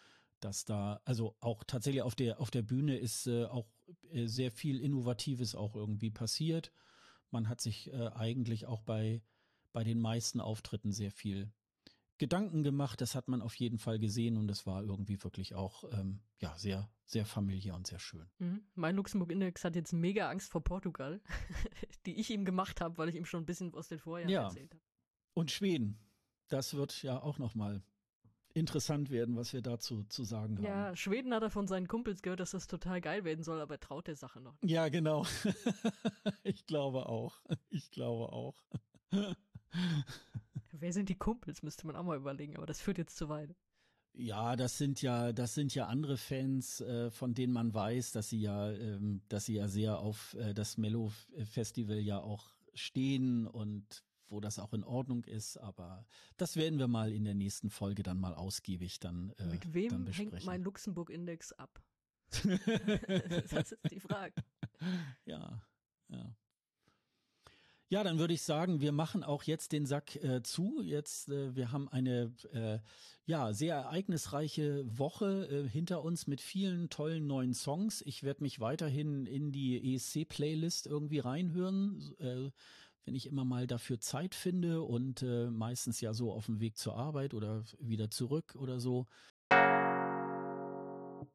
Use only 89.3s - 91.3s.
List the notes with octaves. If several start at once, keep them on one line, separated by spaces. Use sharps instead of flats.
C#3 F#3 A#3 F#4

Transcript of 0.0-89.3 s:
Dass da, also auch tatsächlich auf der, auf der Bühne ist äh, auch äh, sehr viel Innovatives auch irgendwie passiert. Man hat sich äh, eigentlich auch bei, bei den meisten Auftritten sehr viel Gedanken gemacht, das hat man auf jeden Fall gesehen und es war irgendwie wirklich auch ähm, ja sehr sehr familiär und sehr schön. Mhm. Mein Luxemburg-Index hat jetzt mega Angst vor Portugal, die ich ihm gemacht habe, weil ich ihm schon ein bisschen aus den Vorjahren ja. erzählt habe. Und Schweden, das wird ja auch noch mal interessant werden, was wir dazu zu sagen haben. Ja, Schweden hat er von seinen Kumpels gehört, dass das total geil werden soll, aber er traut der Sache noch. Nicht. Ja, genau. ich glaube auch. Ich glaube auch. Wer sind die Kumpels, müsste man auch mal überlegen, aber das führt jetzt zu weit. Ja, das sind ja, das sind ja andere Fans, äh, von denen man weiß, dass sie ja, ähm, dass sie ja sehr auf äh, das Mellow Festival ja auch stehen und wo das auch in Ordnung ist. Aber das werden wir mal in der nächsten Folge dann mal ausgiebig dann äh, Mit wem dann hängt mein Luxemburg-Index ab? das ist die Frage. Ja, ja. Ja, dann würde ich sagen, wir machen auch jetzt den Sack äh, zu. Jetzt, äh, wir haben eine äh, ja sehr ereignisreiche Woche äh, hinter uns mit vielen tollen neuen Songs. Ich werde mich weiterhin in die ESC-Playlist irgendwie reinhören, äh, wenn ich immer mal dafür Zeit finde und äh, meistens ja so auf dem Weg zur Arbeit oder wieder zurück oder so.